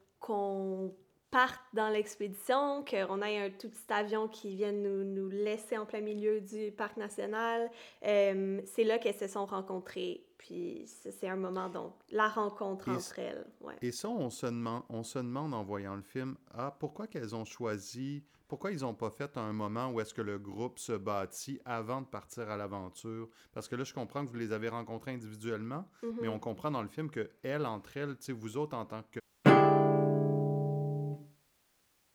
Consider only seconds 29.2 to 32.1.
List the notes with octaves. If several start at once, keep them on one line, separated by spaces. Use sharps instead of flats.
D3 G#3 D4 E4 G4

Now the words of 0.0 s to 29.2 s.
qu'on partent dans l'expédition, qu'on ait un tout petit avion qui vienne nous, nous laisser en plein milieu du parc national. Euh, c'est là qu'elles se sont rencontrées. Puis c'est un moment, donc, la rencontre entre elles. Ouais. Et ça, on se, demande, on se demande en voyant le film, ah, pourquoi qu'elles ont choisi, pourquoi ils n'ont pas fait un moment où est-ce que le groupe se bâtit avant de partir à l'aventure? Parce que là, je comprends que vous les avez rencontrées individuellement, mm-hmm. mais on comprend dans le film que elles, entre elles, vous autres, en tant que